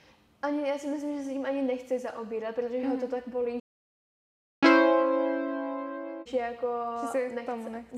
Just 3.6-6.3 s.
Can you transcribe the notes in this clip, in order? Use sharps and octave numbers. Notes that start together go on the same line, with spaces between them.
C#4 E4 C5